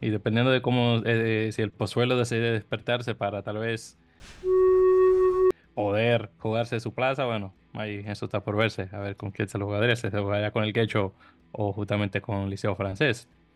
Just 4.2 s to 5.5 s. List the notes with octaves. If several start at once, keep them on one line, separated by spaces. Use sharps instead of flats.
F#4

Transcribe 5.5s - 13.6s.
poder jugarse su plaza, bueno, ahí eso está por verse, a ver con quién se lo jugaría, si se jugaría con el Quecho o justamente con el Liceo Francés.